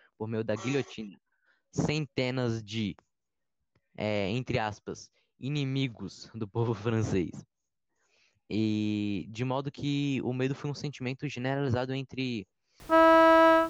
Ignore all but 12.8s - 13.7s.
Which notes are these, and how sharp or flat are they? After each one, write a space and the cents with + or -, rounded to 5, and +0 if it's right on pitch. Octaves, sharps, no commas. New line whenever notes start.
E4 -20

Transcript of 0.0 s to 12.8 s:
por meio da guilhotina, centenas de, é, entre aspas, inimigos do povo francês. E de modo que o medo foi um sentimento generalizado entre